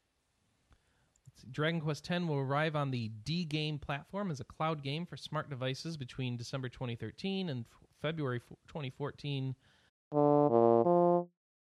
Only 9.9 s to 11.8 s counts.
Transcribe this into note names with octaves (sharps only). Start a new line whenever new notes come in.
D3
A#2
F3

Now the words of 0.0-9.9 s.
Let's see. Dragon Quest X will arrive on the D Game platform as a cloud game for smart devices between December 2013 and February f- 2014.